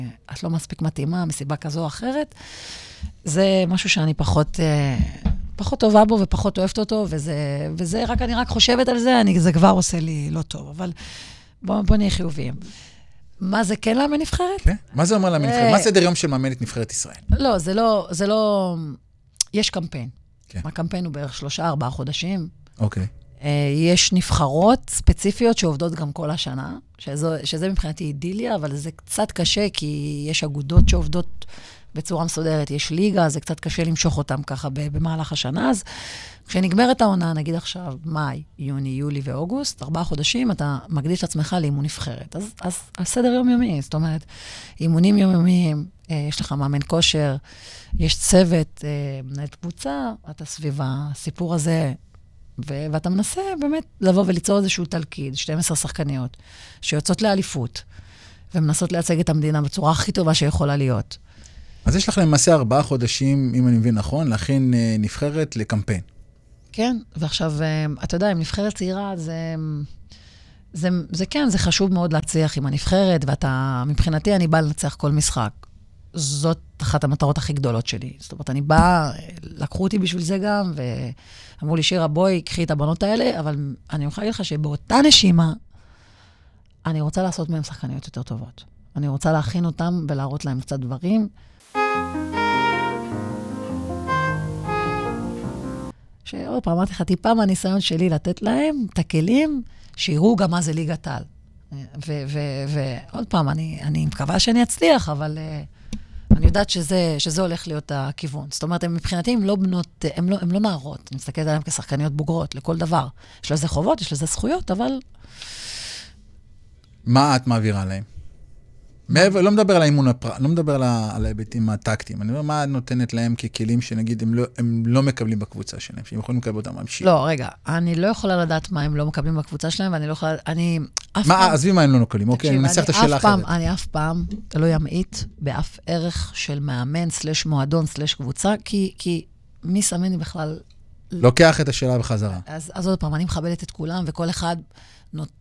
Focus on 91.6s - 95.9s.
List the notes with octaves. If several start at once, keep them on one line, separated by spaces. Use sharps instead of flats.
C4 G#4
F2
D#4
G#3 A#4
C3
F4
A#3
G#2
G#2
C4
F2
F4
D#3 C5
G#1
G#1
F3 G#4
A#1
A#3
F3
C2
C4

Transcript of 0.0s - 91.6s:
את לא מספיק מתאימה מסיבה כזו או אחרת. זה משהו שאני פחות, uh, פחות טובה בו ופחות אוהבת אותו, וזה, וזה רק, אני רק חושבת על זה, אני, זה כבר עושה לי לא טוב, אבל בואו בוא נהיה חיוביים. מה זה כן לאמן נבחרת? כן, מה זה אומר לאמן נבחרת? מה סדר יום של מאמנת נבחרת ישראל? לא, זה לא, זה לא... יש קמפיין. כן. הקמפיין הוא בערך שלושה, ארבעה חודשים. אוקיי. Uh, יש נבחרות ספציפיות שעובדות גם כל השנה, שזו, שזה מבחינתי אידיליה, אבל זה קצת קשה, כי יש אגודות שעובדות בצורה מסודרת, יש ליגה, זה קצת קשה למשוך אותם ככה במהלך השנה. אז כשנגמרת העונה, נגיד עכשיו מאי, יוני, יולי ואוגוסט, ארבעה חודשים, אתה מקדיש את עצמך לאימון נבחרת. אז, אז הסדר יומיומי, זאת אומרת, אימונים יומיומיים, אה, יש לך מאמן כושר, יש צוות, אה, מנהלת קבוצה, אתה סביב הסיפור הזה, ו- ואתה מנסה באמת לבוא וליצור איזשהו תלכיד, 12 שחקניות, שיוצאות לאליפות, ומנסות לייצג את המדינה בצורה הכי טובה שיכולה להיות. אז יש לך למעשה ארבעה חודשים, אם אני מבין נכון, להכין אה, נבחרת לקמפיין. כן, ועכשיו, אתה יודע, עם נבחרת צעירה זה... זה, זה כן, זה חשוב מאוד להצליח עם הנבחרת, ואתה, מבחינתי, אני באה לנצח כל משחק. זאת אחת המטרות הכי גדולות שלי. זאת אומרת, אני באה, לקחו אותי בשביל זה גם, ואמרו לי, שירה, בואי, קחי את הבנות האלה, אבל אני יכולה להגיד לך שבאותה נשימה, אני רוצה לעשות מהן שחקניות יותר טובות. אני רוצה להכין אותן ולהראות להן קצת דברים,